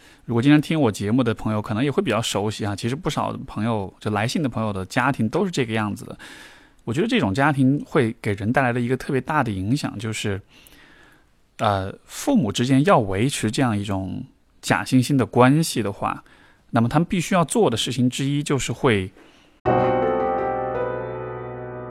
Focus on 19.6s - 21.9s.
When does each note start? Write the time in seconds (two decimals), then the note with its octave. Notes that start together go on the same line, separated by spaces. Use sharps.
19.65 B1 B2 G3 C4 F#4
19.84 F#4
20.02 A4
20.20 G4
20.38 G4
20.75 B4